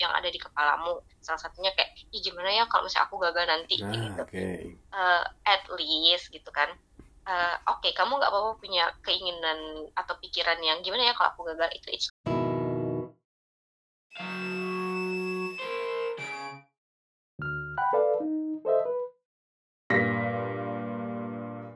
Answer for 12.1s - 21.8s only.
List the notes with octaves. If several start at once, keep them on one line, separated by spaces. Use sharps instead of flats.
F2 G#2 B2 D#3 E4
F#3 F5 E7
A#4 C5
C#3 D7
D2 F6
F#5 G5 B5 F#6
A4 B4 D5 F5
D#4
A4 C5 D#5 E5
B4
G2 A#2 A#6 B6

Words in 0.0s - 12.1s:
yang ada di kepalamu. Salah satunya kayak Ih, gimana ya kalau misalnya aku gagal nanti? Nah, gitu. oke. eh, at least gitu kan. Eh, oke kamu nggak apa-apa punya keinginan atau pikiran yang gimana ya kalau aku gagal? Itu it's